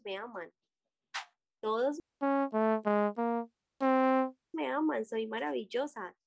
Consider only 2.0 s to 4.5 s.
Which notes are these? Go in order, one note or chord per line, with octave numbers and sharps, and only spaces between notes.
C#4
A3
G#3
A#3
C4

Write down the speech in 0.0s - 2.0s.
me aman. todos